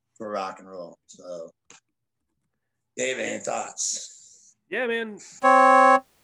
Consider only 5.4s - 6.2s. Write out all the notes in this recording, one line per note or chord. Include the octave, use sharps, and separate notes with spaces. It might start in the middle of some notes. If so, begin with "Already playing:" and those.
C4 C#5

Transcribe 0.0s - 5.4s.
for rock and roll. So, David, any thoughts? Yeah, man,